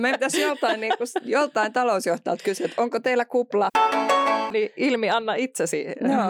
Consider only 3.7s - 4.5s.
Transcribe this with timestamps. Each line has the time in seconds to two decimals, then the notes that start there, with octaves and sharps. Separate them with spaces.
3.75 F#3 A4
3.92 A3 C#4 E4
4.09 F#3 C#5
4.26 A3 C#4 E4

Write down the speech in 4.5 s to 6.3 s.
Niin, ilmi anna itsesi, no.